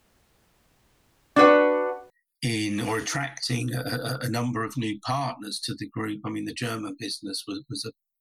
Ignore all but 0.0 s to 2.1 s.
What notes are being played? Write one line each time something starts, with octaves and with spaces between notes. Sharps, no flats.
D4 F#4 B4 F#5